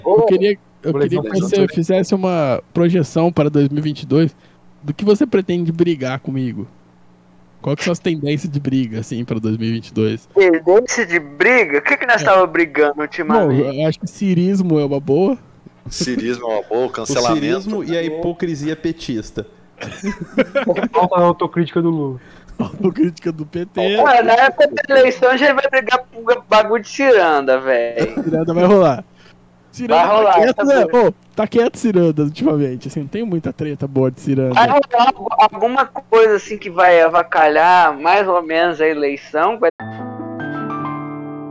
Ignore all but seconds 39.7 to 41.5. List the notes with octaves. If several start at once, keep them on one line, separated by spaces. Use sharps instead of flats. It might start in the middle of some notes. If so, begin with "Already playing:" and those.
A2 A6
B3
E4
D3 G6
E6
A3
D6
D3
C6